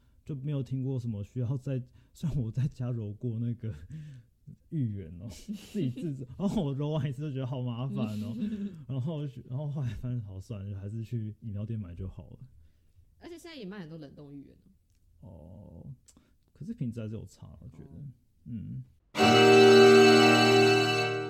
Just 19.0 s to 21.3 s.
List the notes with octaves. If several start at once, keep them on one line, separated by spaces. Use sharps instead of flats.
A#2 D#3 G4 F#5 E6 F#6